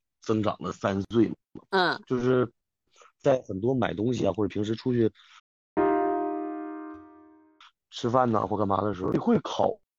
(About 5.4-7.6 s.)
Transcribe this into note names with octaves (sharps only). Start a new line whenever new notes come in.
D#4 F4 G4